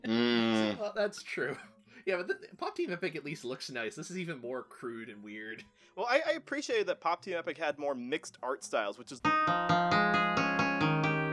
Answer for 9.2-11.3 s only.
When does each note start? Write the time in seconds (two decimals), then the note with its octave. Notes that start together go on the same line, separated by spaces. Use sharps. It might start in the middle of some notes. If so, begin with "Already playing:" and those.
9.25 D#4
9.47 F3
9.69 F3
9.91 G#3
10.14 G#4
10.37 C#4
10.59 C#4
10.81 D#3
11.03 G4